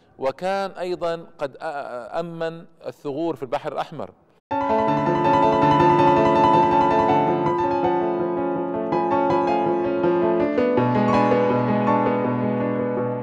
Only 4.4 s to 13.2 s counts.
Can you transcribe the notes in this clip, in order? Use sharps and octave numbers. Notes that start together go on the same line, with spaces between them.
C#4 A5
B5
A3 A5
B5
D3 A5
B5
F3 A5
B5
C#4 A5
B5
A3 A5
B5
D3 A5
B5
F3 A5
B5
C#4 A5
B5
A3 A5
B5
D3 A5
B5
F3 A5
B5
C#4 A5
B5
A3 A5
B5
D3 F#5 A5
F3
F3 B5
A5
C#4
G#5
F3 F#5 A5
A3
F3
C#4
F3
A3
F3 G#5 B5
C#4 A5 C#6
F3 G#5 B5
A3 F5 G#5
F3
C#4
F3
A3
D4
B3
B2
G#3
C#6
D4 G#5 B5
B3
B2
G#3
D4 A5 C#6
B3
B2
G#3
D4
B3
B2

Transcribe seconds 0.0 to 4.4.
وكان أيضا قد أمن الثغور في البحر الأحمر.